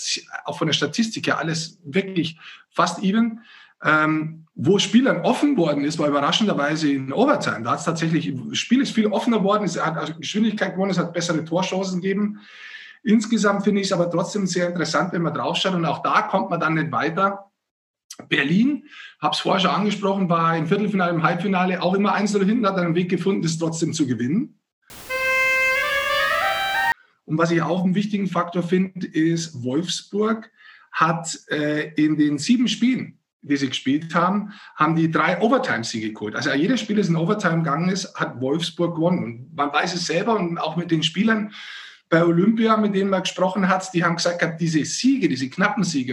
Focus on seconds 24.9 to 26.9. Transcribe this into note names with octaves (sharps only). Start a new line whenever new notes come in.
C5
C#5
D5
C#5
D5
D#5
E5
G5
A#5